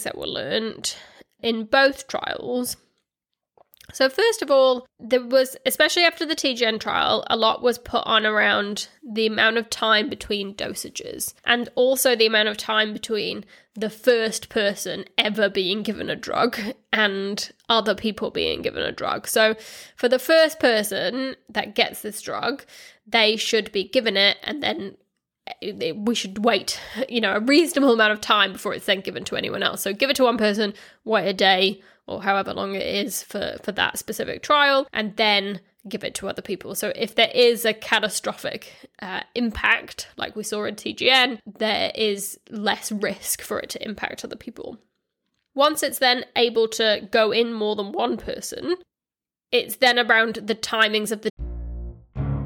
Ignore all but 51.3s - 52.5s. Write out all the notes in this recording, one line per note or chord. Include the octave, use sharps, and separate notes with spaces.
A#1
C2 G#2 C#3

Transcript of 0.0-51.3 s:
that were learned in both trials. So, first of all, there was, especially after the TGN trial, a lot was put on around the amount of time between dosages and also the amount of time between the first person ever being given a drug and other people being given a drug. So, for the first person that gets this drug, they should be given it and then we should wait, you know, a reasonable amount of time before it's then given to anyone else. So give it to one person, wait a day, or however long it is for, for that specific trial, and then give it to other people. So if there is a catastrophic uh, impact, like we saw in TGN, there is less risk for it to impact other people. Once it's then able to go in more than one person, it's then around the timings of the